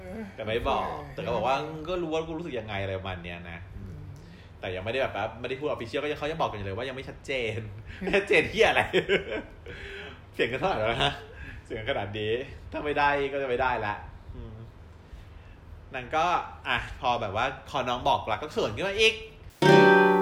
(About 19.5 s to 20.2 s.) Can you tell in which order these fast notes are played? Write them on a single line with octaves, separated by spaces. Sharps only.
F#3 G4 D4 B4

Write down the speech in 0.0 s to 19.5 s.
อแต่ไม่บอก แต่ก็บอกว่าก็รู้ว่ากูรู้สึกยังไงอะไรประมาณเนี้ยนะอืมแต่ยังไม่ได้แบบว่าไม่ได้พูดออฟฟิเชียลก็ยังเขายังบอกกันอยู่เลยว่ายังไม่ชัดเจนชัดเจนที่อะไรเสียงกันเท่าไหร่แล้วนะเสียงขนาดนี้ถ้าไม่ได้ก็จะไม่ได้ละนั่นก็อะพอแบบว่าพอน้องบอกรักก็เขินขึ้นมาอีก